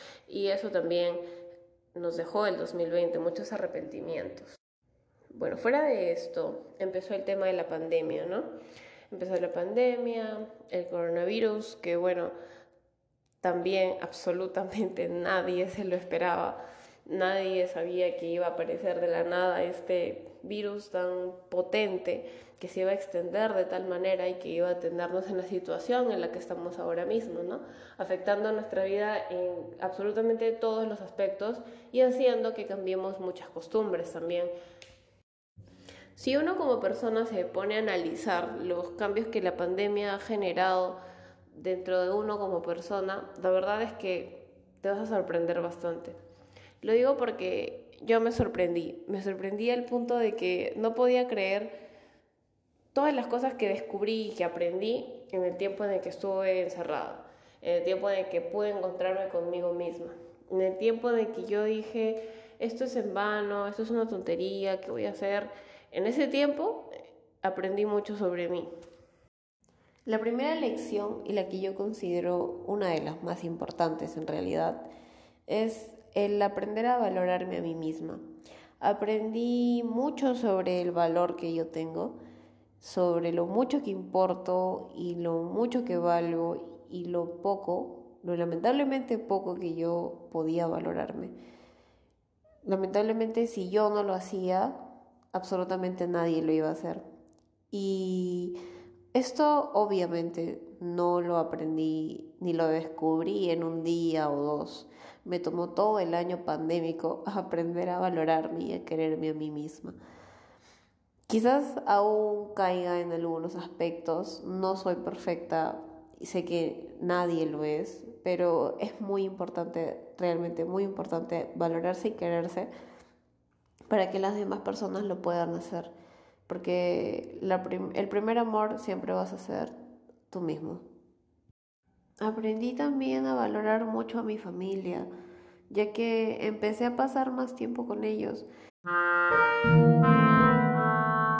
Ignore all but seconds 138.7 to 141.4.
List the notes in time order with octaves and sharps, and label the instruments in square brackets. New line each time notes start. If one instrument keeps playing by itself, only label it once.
[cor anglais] F3
[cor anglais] A#4 [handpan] D5
[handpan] D#3 E3 A#3
[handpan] A3 [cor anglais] C4
[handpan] B3 B4
[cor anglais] A3